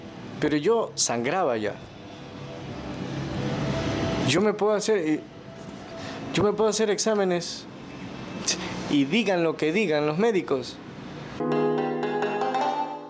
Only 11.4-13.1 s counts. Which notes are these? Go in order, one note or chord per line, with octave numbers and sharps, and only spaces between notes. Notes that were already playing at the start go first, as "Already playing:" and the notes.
Already playing: D#3 B3 F4 G#4
G#3
G3
G#3
G#3
C4
C4
D4